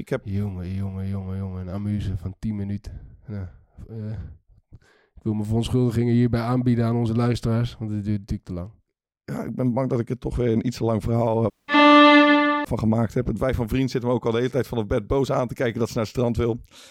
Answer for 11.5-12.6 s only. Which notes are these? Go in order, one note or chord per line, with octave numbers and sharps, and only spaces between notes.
D4